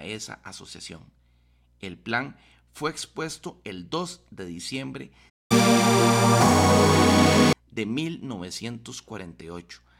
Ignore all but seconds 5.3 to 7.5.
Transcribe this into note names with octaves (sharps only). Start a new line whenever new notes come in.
A#2 G3 A#3 D6
F#2 D#3 G#3 B3 C#6